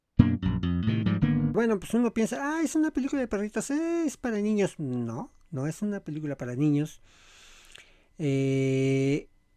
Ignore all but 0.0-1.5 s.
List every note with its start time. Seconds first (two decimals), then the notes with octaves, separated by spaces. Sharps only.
0.19 F#2 B2 A#3 D4
0.42 A#1 F#2
0.63 F2
0.87 A2 C3 D#3
1.06 G#2 F3 G3
1.21 G#1 D3 A#3 B3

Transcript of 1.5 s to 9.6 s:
bueno, pues uno piensa, ah, es una película de perritos, es para niños. No, no es una película para niños. Eh,